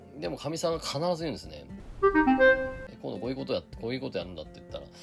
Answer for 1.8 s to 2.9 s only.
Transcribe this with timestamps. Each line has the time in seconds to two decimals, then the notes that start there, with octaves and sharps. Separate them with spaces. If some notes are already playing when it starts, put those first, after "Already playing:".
2.02 G4
2.15 D#4
2.26 C4
2.39 C5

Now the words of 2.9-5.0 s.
今度こういうことやって、こういうことやるんだって言ったら、